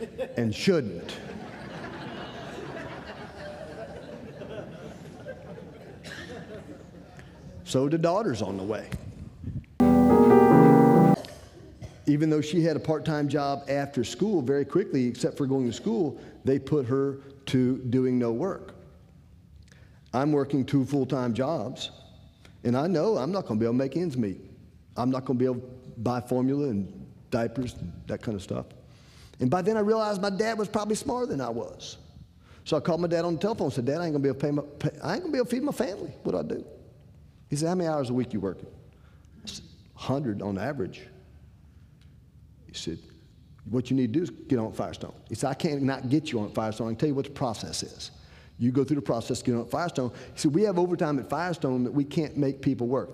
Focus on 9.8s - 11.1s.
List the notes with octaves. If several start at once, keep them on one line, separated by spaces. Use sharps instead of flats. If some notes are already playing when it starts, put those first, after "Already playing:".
Already playing: E2 B2 G3 B3 G4
B2 A#3 G#4
G4
C#3 E3 A#3
C#3 E3 G3